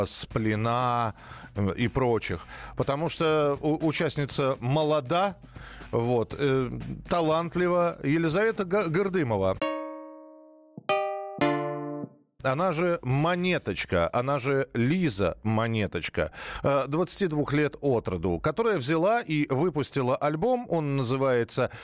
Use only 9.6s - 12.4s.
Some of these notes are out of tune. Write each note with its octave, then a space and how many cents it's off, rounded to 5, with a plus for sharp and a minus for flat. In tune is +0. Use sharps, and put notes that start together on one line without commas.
D#4 +0 C#5 +0
G4 +0 D#5 -25
D3 +0 D4 -10 F4 +0